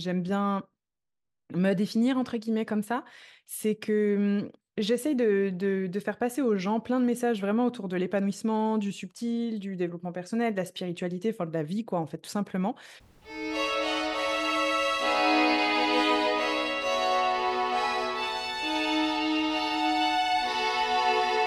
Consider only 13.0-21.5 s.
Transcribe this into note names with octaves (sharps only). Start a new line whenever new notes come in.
D#4 A4
C#5 E5
D#5 F#5
C#5 E5
B3 D#4 G#4
B4 D#5
C#5 E5
B3 F#4 A4 C#5 E5
E5 G#5
F#5 A5
D#4 A4
F#5 A5
B3 F#4 A4